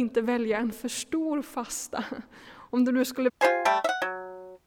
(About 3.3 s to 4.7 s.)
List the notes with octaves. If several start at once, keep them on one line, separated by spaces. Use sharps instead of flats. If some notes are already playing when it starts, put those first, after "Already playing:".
F4 G4 C5 G#5
G3 A3 G5
E5 F#5
F#3